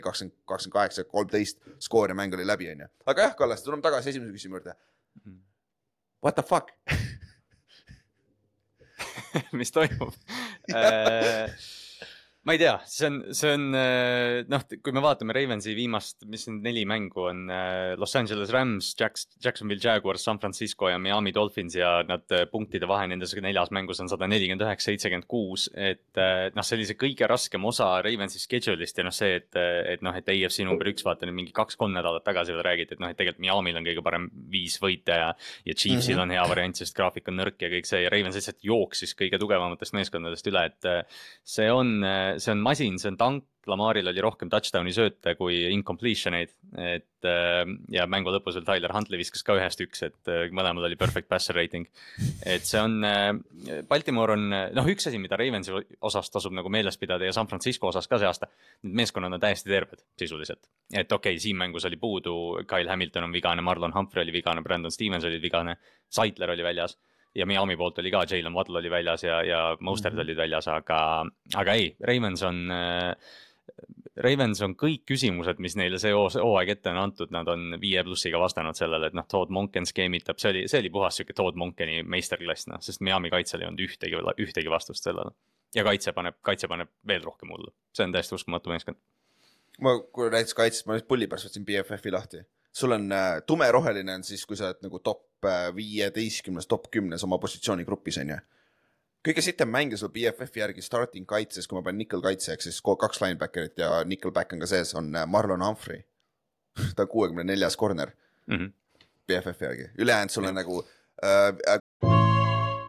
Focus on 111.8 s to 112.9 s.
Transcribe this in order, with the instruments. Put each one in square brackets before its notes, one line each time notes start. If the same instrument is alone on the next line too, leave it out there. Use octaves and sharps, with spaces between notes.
[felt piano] A1 [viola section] C#5 C6